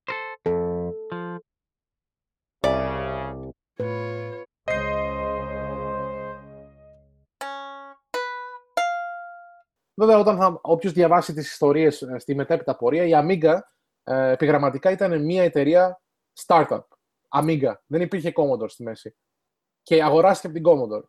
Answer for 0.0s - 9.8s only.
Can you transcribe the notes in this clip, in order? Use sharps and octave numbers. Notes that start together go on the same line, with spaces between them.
A4 A#4 C5
F2 A4
F3
C2 C#3 D5 E5 G#5
A2 F4 B4 C#5
C#2 C#3 C5 D#5 C7
C#4
B4
F5